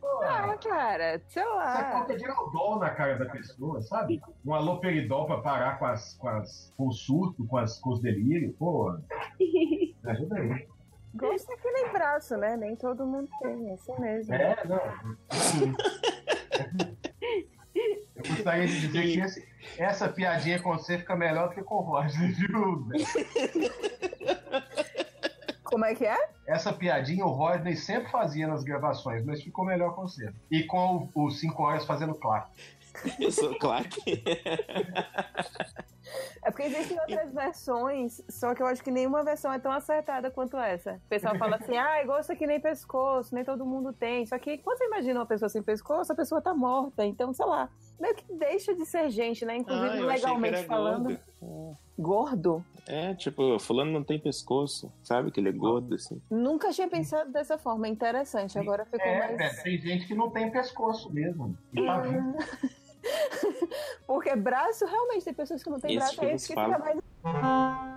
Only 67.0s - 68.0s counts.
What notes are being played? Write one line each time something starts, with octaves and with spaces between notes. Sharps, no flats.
E3
D3
C4